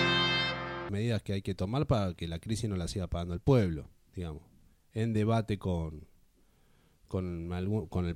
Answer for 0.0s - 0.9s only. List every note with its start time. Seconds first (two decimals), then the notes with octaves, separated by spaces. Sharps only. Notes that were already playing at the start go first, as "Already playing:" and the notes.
Already playing: C2 C3 F3 C5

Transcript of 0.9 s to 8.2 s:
medidas que hay que tomar para que la crisis no la siga pagando el pueblo, digamos, en debate con, con, algún- con el